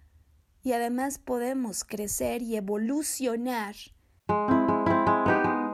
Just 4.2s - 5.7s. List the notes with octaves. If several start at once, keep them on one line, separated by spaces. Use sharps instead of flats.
G#3
C4 E4
G#3
C4 E4
G#3
B3 D#4 G4
G#3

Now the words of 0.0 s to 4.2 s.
Y además podemos crecer y evolucionar.